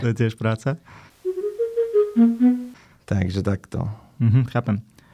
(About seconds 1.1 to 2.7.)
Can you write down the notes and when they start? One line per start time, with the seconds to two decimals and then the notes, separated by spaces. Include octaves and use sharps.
1.25 F#4
1.36 F#4
1.42 G#4
1.59 A#4
1.76 A#4
1.94 G#4
2.16 A#3
2.40 B3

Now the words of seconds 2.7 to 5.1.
Takže takto. Mhm, chápem.